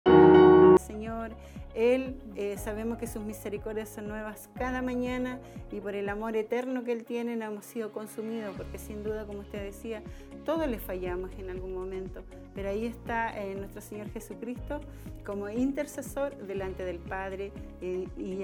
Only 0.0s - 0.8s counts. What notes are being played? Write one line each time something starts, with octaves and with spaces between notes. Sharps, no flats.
E2 D#3 F#3 F#4 F#5
F#4 F#5
F#3